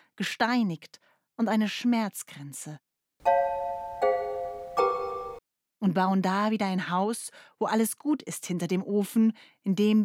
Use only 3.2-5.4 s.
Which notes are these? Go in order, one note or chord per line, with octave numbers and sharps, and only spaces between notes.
C#5 F5 A5
G#4 C5 F5 G5
G4 A#4 B4 G5 A#5 D6